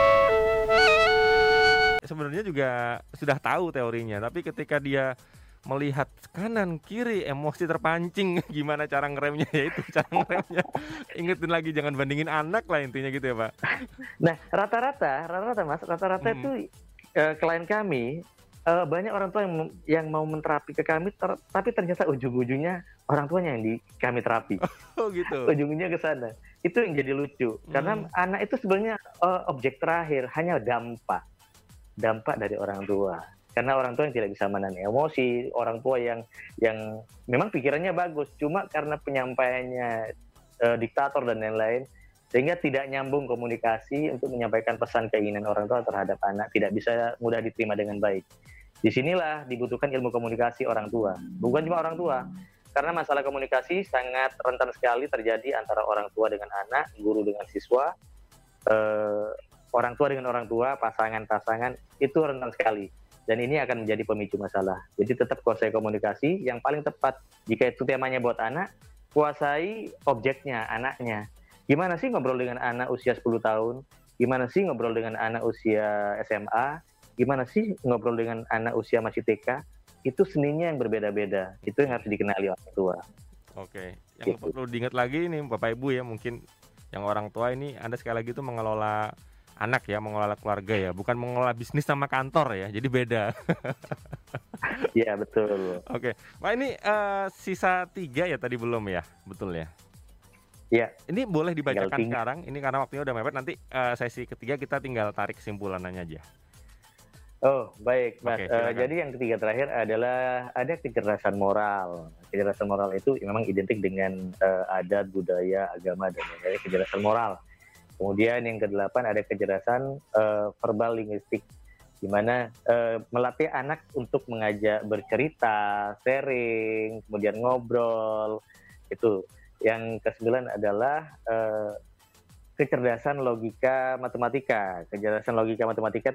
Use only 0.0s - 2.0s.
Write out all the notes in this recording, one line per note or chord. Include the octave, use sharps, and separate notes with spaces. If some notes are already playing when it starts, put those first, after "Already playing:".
Already playing: C#5 E5
A4
A4 E5
F#5
D#5
E5
A4 F#5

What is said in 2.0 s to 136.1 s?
sebenarnya juga sudah tahu teorinya, tapi ketika dia melihat kanan kiri emosi terpancing. Gimana cara ngeremnya? Ya itu cara ngeremnya. Ingetin lagi jangan bandingin anak lah intinya gitu ya pak. Nah rata-rata rata-rata mas rata-rata hmm. itu uh, klien kami uh, banyak orang tua yang yang mau menterapi ke kami ter tapi ternyata ujung-ujungnya orang tuanya yang di kami terapi. Oh gitu. Ujungnya ke sana. Itu yang jadi lucu. Hmm. karena anak itu sebenarnya uh, objek terakhir hanya dampak. Dampak dari orang tua karena orang tua yang tidak bisa menahan emosi orang tua yang yang memang pikirannya bagus cuma karena penyampaiannya uh, diktator dan lain-lain sehingga tidak nyambung komunikasi untuk menyampaikan pesan keinginan orang tua terhadap anak tidak bisa mudah diterima dengan baik di sinilah dibutuhkan ilmu komunikasi orang tua bukan cuma orang tua karena masalah komunikasi sangat rentan sekali terjadi antara orang tua dengan anak, guru dengan siswa, eh, orang tua dengan orang tua, pasangan-pasangan itu rentan sekali. Dan ini akan menjadi pemicu masalah. Jadi tetap kuasai komunikasi yang paling tepat. Jika itu temanya buat anak, kuasai objeknya, anaknya. Gimana sih ngobrol dengan anak usia 10 tahun? Gimana sih ngobrol dengan anak usia SMA? Gimana sih ngobrol dengan anak usia masih TK? itu seninya yang berbeda-beda. Itu yang harus dikenali orang tua. Oke, yang gitu. perlu diingat lagi nih Bapak Ibu ya mungkin yang orang tua ini Anda sekali lagi itu mengelola anak ya, mengelola keluarga ya, bukan mengelola bisnis sama kantor ya. Jadi beda. Iya betul. Oke, Pak ini uh, sisa tiga ya tadi belum ya, betul ya? Iya. Ini boleh dibacakan sekarang. Ini karena waktunya udah mepet. Nanti uh, sesi ketiga kita tinggal tarik kesimpulannya aja. Oh baik mas. Okay, uh, eh, jadi yang ketiga terakhir adalah ada kecerdasan moral. Kecerdasan moral itu memang identik dengan uh, adat, budaya, agama dan lain-lain. Kecerdasan moral. Kemudian yang kedelapan ada kecerdasan uh, verbal linguistik, di mana uh, melatih anak untuk mengajak bercerita, sharing, kemudian ngobrol. Itu. Yang kesembilan adalah uh, kecerdasan logika matematika. Kecerdasan logika matematika